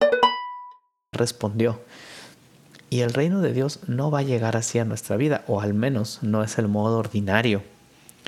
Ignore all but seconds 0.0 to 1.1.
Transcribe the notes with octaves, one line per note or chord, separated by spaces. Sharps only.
D5
B4
B5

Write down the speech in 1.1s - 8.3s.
respondió. Y el reino de Dios no va a llegar así a nuestra vida, o al menos no es el modo ordinario.